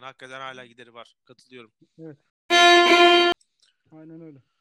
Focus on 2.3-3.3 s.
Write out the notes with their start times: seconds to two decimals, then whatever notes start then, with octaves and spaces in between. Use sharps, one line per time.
2.51 F4
2.87 F4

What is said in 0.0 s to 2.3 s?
Hakikaten hala gideri var. Katılıyorum.